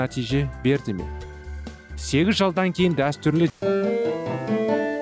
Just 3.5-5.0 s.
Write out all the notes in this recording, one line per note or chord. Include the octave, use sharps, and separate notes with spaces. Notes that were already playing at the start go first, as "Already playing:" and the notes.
G3
A#3
E3
C3
A3
D4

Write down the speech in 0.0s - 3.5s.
нәтиже берді ме? Сегіз жылдан кейін дәстүрлі